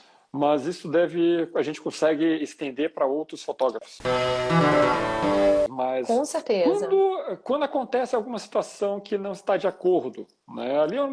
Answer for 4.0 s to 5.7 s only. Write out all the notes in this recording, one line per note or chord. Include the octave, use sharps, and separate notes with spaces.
B2
E3
D3
C3
B2
A2
G2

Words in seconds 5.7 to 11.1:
Mas Com certeza. Quando, quando acontece alguma situação que não está de acordo, né, ali